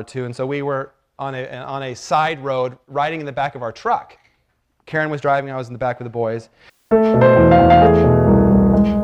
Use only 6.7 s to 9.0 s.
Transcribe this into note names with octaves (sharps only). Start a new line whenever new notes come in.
A3 A4
B2
C5
E2
F5
E2
F5
A3 G#4
B2
C2
C2
G#3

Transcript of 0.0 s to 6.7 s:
two. And so we were on a, on a side road riding in the back of our truck. Karen was driving, I was in the back with the boys.